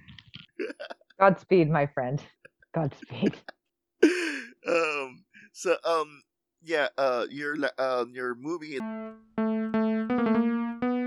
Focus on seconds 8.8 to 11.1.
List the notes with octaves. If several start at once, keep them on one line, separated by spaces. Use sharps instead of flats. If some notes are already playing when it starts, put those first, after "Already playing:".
Already playing: A3
A3
A3
B3
A#3
A3
A#3
B3